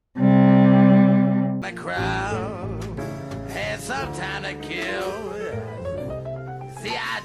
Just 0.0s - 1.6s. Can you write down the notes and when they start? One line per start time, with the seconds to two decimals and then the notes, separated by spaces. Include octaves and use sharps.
0.18 C3 G3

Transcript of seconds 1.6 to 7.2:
the crowd. Had some time to kill. See, I